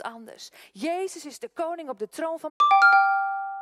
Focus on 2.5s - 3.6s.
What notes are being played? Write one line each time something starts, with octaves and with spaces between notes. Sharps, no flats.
D6
G5
F6
G5